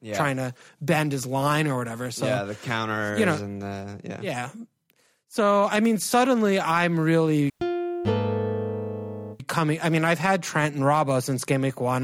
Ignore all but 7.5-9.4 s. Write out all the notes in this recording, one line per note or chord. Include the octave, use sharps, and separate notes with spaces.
F4
G#2 A3 A#3 A4 B4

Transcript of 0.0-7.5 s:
Yeah. trying to bend his line or whatever. So, yeah, the counters you know, and the yeah. yeah. So, I mean, suddenly I'm really